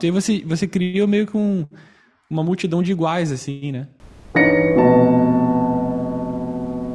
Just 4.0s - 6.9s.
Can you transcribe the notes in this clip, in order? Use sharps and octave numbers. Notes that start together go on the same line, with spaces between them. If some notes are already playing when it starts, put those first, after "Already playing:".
G2 E3 C#4 D#4 A#6 C#7
F1 B2 B3 A5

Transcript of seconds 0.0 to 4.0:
E aí você, você cria meio que um, uma multidão de iguais, assim, né?